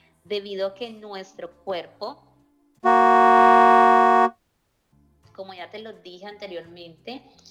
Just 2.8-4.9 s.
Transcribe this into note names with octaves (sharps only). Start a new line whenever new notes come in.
A#3 F#4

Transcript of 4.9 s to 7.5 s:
como ya te lo dije anteriormente,